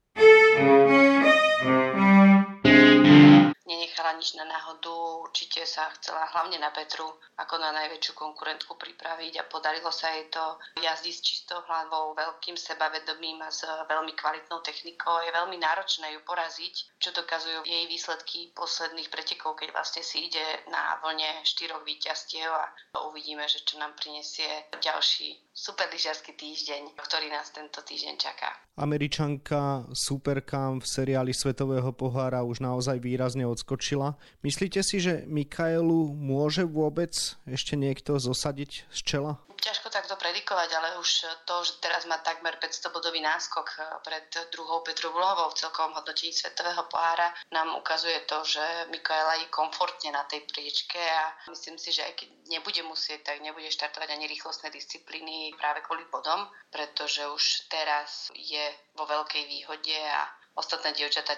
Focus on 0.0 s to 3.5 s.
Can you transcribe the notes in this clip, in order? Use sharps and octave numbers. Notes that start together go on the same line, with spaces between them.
A4
C#3
C#4
D#5
C3
G3
C3 G#3 D4
G2 D3 F3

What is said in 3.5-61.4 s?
nenechala nič na náhodu určite sa chcela hlavne na Petru ako na najväčšiu konkurentku pripraviť a podarilo sa jej to jazdiť s čistou hlavou, veľkým sebavedomím a s veľmi kvalitnou technikou. Je veľmi náročné ju poraziť, čo dokazujú jej výsledky posledných pretekov, keď vlastne si ide na vlne štyroch víťazstiev a uvidíme, že čo nám prinesie ďalší super lyžiarsky týždeň, ktorý nás tento týždeň čaká. Američanka Supercam v seriáli Svetového pohára už naozaj výrazne odskočila. Myslíte si, že Mikaelu môže vôbec ešte niekto zosadiť z čela? Ťažko takto predikovať, ale už to, že teraz má takmer 500 bodový náskok eh, pred druhou Petru Vlhovou v celkovom hodnotení Svetového pohára, nám ukazuje to, že Mikaela je komfortne na tej priečke a myslím si, že aj keď nebude musieť, tak nebude štartovať ani rýchlostné disciplíny práve kvôli bodom, pretože už teraz je vo veľkej výhode a ostatné dievčatá